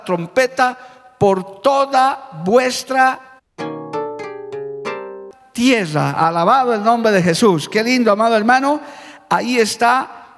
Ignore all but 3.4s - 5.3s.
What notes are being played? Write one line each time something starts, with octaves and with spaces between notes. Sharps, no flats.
B2 D#3 A#3 C#4 G#5
D4 A4
G4 G#4
C#3
G3 C4 G4 A#4 C5 A5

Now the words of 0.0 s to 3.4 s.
trompeta por toda vuestra